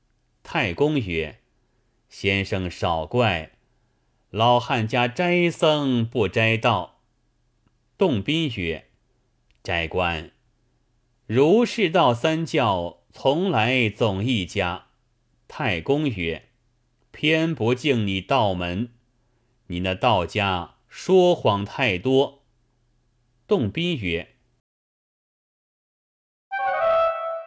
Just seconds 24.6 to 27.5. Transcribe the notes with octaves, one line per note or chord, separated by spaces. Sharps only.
G5
C#5
F#5
D#5
E5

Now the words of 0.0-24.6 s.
太公曰：“先生少怪，老汉家斋僧不斋道。”洞宾曰：“斋官，儒释道三教，从来总一家。”太公曰。偏不敬你道门，你那道家说谎太多。洞宾曰